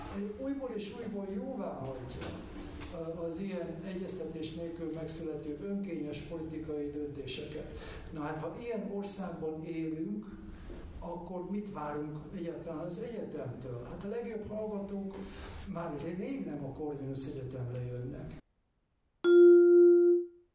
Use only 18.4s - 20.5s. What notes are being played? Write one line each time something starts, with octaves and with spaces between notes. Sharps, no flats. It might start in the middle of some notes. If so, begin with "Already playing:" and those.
F4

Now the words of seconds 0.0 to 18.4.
újból és újból jóvá hagyja az ilyen egyeztetés nélkül megszülető önkényes politikai döntéseket. Na hát, ha ilyen országban élünk, akkor mit várunk egyáltalán az egyetemtől? Hát a legjobb hallgatók már rég nem a Corvinus Egyetemre jönnek.